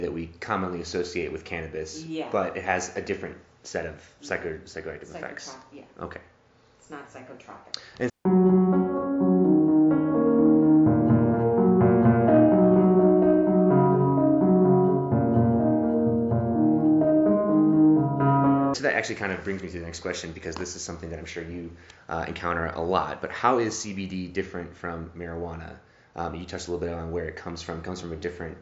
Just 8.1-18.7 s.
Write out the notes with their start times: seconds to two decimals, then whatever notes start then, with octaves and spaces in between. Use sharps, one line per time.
8.25 F#3
8.49 F#3
8.72 C#4
8.97 C#4
9.20 F#3
9.44 D#3
9.68 D#3
9.91 C#4
10.14 A#3
10.38 D#3
10.62 D#3
10.86 A#2
11.10 A#2
11.34 A#3
11.58 F#3
11.81 A#2
12.05 A#2
12.28 D#4
12.52 F#3
12.76 F#3
12.99 D#4
13.22 D#4
13.47 F#3
13.70 C#3
13.94 C#3
14.17 D#4
14.41 F#3
14.64 C#3
14.89 C#3
15.12 A#2
15.36 A#2
15.60 D#4
15.83 A#3
16.06 A#2
16.31 A#2
16.55 D#3
16.78 D#3
17.01 D#4
17.26 G#3
17.48 D#3
17.73 D#3
17.96 C#3
18.20 C#3
18.44 C#4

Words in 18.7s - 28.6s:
so that actually kind of brings me to the next question because this is something that I'm sure you uh, encounter a lot. But how is CBD different from marijuana? Um, you touched a little bit on where it comes from. It comes from a different